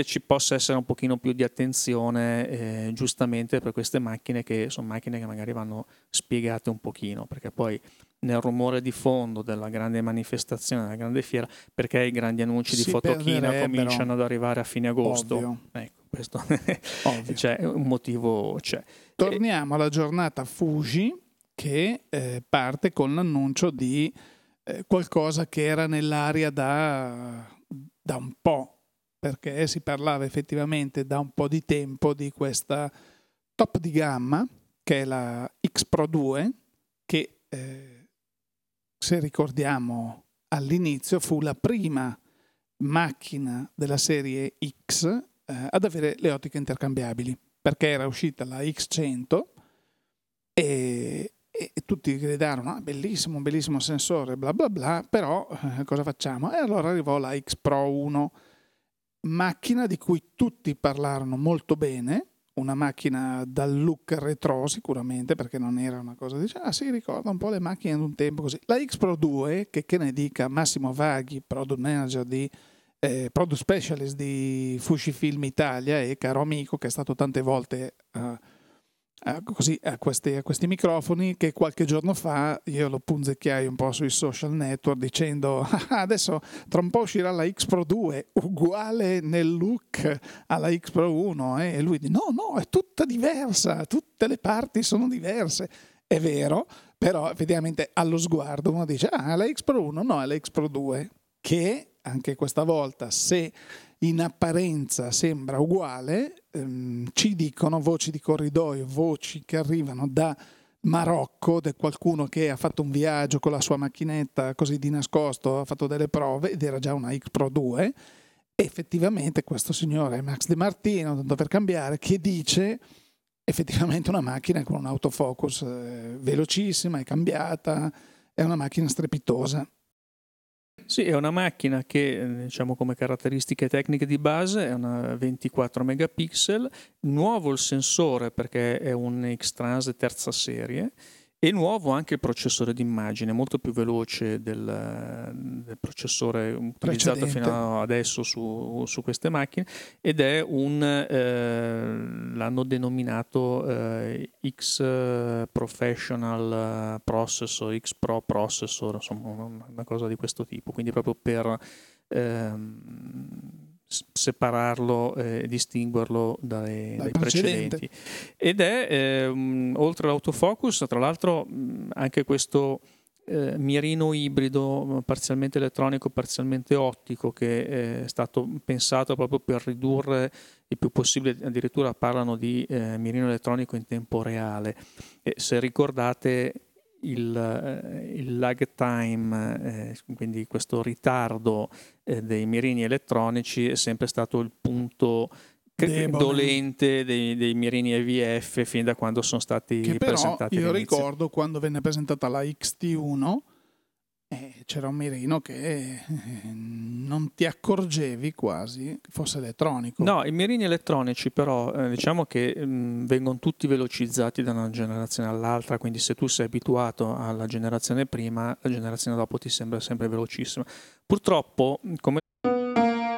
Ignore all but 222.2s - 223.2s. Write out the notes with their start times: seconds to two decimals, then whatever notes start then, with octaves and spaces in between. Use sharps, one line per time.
222.44 B3
222.76 A#3